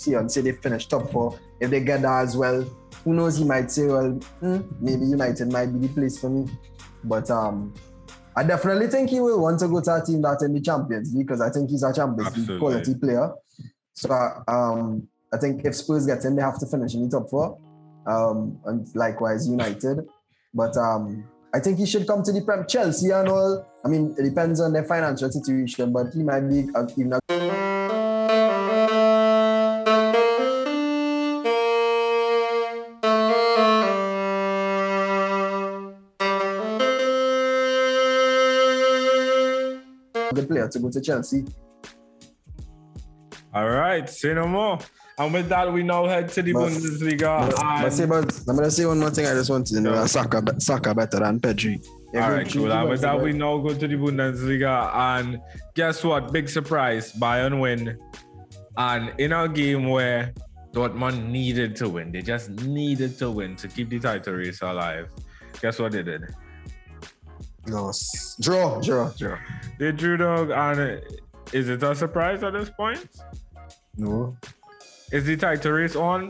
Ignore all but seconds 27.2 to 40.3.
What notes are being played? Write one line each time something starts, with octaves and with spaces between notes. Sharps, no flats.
F3
F3
G3
A3
A3
G3
A3
A3
A3
A#3
C4
D4
A#3
A3
A#3
A3
G3
G3
G3
A3
C4
C4
A#3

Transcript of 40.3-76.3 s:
good player to go to Chelsea. All right, say no more. And with that, we now head to the But- Bundesliga. But, but say about, I'm gonna say one more thing. I just want to know that Saka, better than Pedri. All right, cool. And with that, we now go to the Bundesliga. And guess what? Big surprise. Bayern win. And in a game where Dortmund needed to win, they just needed to win to keep the title race alive. Guess what they did? lost. Draw, draw, draw. They drew dog. And uh, is it a surprise at this point? No. Is the title race on?